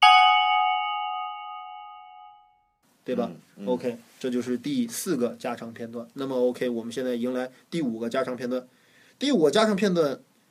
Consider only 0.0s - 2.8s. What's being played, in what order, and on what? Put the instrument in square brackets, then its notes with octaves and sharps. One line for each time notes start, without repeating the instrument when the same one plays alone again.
[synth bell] F#5 G#5 D#6 C#7 F7 F#7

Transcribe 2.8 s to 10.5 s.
对吧？嗯嗯 OK，这就是第四个加长片段。那么 OK，我们现在迎来第五个加长片段。第五个加上片段